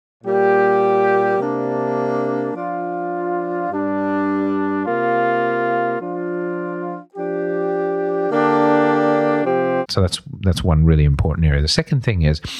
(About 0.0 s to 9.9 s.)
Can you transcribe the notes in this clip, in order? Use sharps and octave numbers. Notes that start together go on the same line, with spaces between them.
A#2 G3 A#3 G4
C3 A#3 D4
F3 D4 F4
G2 G3 D4
C3 A#3 F4
F3 D4 F4
F3 D4 G4
D3 A#3 D4 G4
C3 F3 C4 G4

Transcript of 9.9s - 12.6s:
So that's, that's one really important area. The second thing is